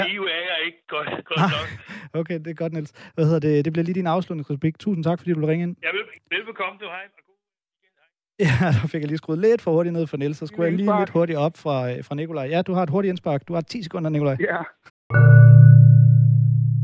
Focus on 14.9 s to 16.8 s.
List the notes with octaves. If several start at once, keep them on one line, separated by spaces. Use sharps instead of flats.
A#2 D3